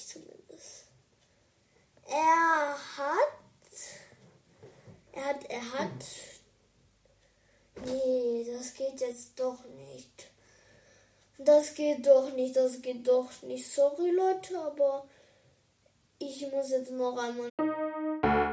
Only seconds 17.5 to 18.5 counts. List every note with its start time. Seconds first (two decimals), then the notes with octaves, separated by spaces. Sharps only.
17.59 D#4
18.23 D2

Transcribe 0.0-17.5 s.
zumindest. Er hat. Er hat. Er hat. Nee, das geht jetzt doch nicht. Das geht doch nicht, das geht doch nicht. Sorry Leute, aber ich muss jetzt noch einmal